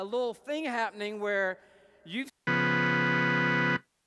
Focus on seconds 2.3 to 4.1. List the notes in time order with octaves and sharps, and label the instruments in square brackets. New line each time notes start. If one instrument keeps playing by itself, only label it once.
[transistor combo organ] C#3 F3 B3 B4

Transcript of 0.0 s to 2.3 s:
a little thing happening where you've